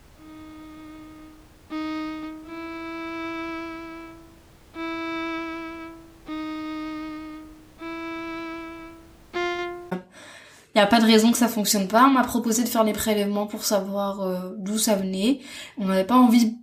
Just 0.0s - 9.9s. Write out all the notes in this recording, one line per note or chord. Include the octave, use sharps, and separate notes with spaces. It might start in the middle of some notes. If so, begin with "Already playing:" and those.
D#4
D#4
E4
E4
D#4
E4
F4